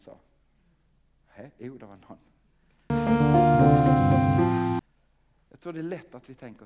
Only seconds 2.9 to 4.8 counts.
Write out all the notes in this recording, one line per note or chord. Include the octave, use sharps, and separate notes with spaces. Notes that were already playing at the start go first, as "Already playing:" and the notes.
Already playing: D2 D3 A#3
A#3
D2 D3
F4
C3
D2 D3 C4
C4
G2
C4
A2 F3